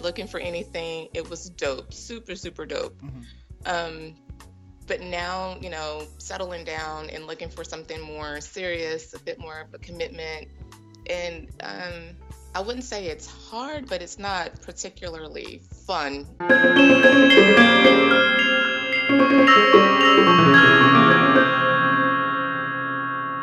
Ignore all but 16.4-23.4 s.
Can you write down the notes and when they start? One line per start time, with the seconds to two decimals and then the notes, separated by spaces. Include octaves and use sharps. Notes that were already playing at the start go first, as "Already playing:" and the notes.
Already playing: F3
16.49 C4 G#6
16.64 C4
16.76 C#4 E7 G7
16.90 C4
17.03 C4 G#6
17.12 C#4
17.22 C4
17.30 C7 G7
17.37 G3
17.47 G#3
17.57 A#3 G#6
17.84 C4 C7 G7
18.11 F6
18.39 C7 F7
18.65 F6
18.93 C7 F7
19.09 C#4
19.19 C4 C#6
19.30 C#4
19.38 C4
19.47 E6 A#6 F7
19.56 G#3
19.73 G3 C#6
20.01 E6 A#6 F7
20.18 G3
20.27 F3 C#6
20.38 E3
20.46 C#3
20.54 F6 G#6
20.63 C3
20.81 C3 C#6
20.95 A#3
21.08 C4 F6 G#6
21.22 C#4
21.35 C4 G6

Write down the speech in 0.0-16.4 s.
looking for anything. It was dope, super, super dope. Um, but now, you know, settling down and looking for something more serious, a bit more of a commitment. And um, I wouldn't say it's hard, but it's not particularly fun